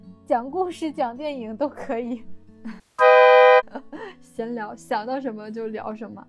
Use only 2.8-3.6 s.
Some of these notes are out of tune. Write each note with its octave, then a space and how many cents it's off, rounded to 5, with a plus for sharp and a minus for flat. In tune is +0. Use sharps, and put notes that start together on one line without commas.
B4 +30 D#5 +0 G5 +20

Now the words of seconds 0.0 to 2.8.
讲故事、讲电影都可以。